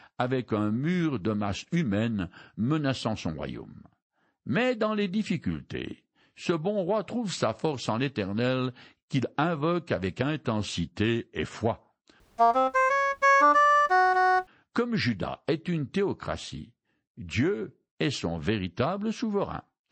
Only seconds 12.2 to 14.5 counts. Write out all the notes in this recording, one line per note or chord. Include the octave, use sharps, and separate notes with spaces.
A#3
C4
C5
C#5
C#5
D4
D5
F#4
F#4